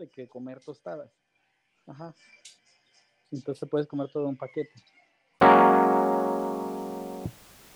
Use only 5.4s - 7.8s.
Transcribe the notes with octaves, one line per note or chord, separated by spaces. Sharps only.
F#3 G#3 A#3 C#4 F#4